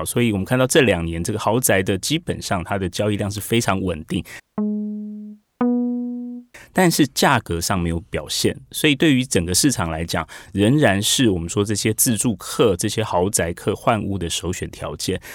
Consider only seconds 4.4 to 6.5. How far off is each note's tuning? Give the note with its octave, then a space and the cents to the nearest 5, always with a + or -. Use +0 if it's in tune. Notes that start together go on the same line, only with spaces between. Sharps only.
G#3 +20
B3 -25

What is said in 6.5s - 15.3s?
但是价格上没有表现。所以对于整个市场来讲，仍然是我们说这些自住客、这些豪宅客换屋的首选条件。